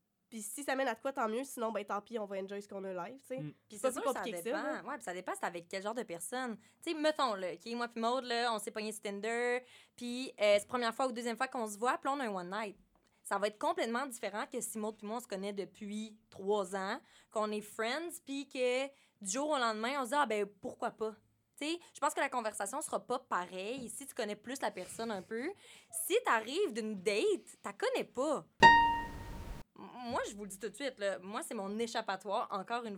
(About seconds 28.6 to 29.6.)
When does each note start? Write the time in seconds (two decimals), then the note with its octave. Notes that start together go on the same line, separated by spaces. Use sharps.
28.63 A#5